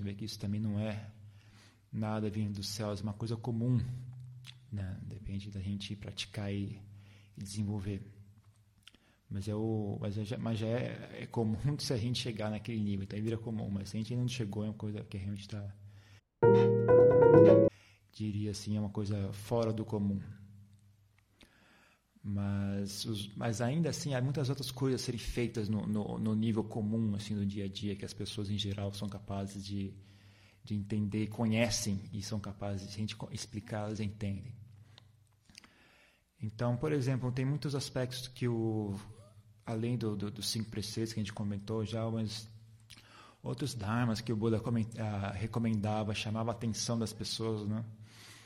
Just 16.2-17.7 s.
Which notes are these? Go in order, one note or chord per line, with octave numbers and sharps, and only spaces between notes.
A#2 G3 A#4
B4
B4
B4
A#4
A2 F3 G#3 B4
C#5